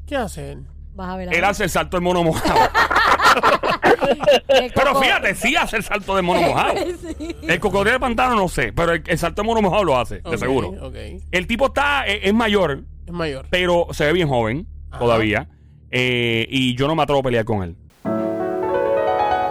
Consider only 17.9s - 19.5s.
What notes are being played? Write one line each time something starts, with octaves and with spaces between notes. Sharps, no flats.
A2 F#3 A3 E4
F#4
A4
C#5
B4
C#5
D#5
F#5
G#5
F#5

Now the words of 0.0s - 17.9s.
¿Qué hace él? Vas a ver. Él hace el salto del mono mojado. Pero fíjate, sí hace el salto del mono mojado. Sí. El cocodrilo de pantano no sé, pero el, el salto del mono mojado lo hace, de Ok, seguro. Ok. El tipo está, eh, es mayor, Es mayor. pero se ve bien joven Ajá. todavía. eh, y yo no me atrevo a pelear con él.